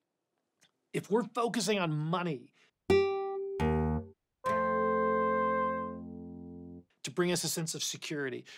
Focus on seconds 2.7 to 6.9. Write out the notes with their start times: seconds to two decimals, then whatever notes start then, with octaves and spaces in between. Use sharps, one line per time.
2.90 G4
3.60 D#2
4.46 F2 A3 C5